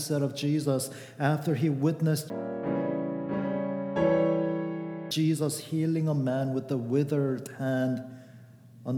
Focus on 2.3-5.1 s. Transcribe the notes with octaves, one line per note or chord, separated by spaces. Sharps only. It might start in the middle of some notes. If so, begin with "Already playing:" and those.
Already playing: A#2 G3 A#3 C#4 C#5 E5
C#3 E3 G3 C#4
C#3 G3 C#4
E3 G3 A4 C#5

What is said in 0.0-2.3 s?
said of Jesus after he witnessed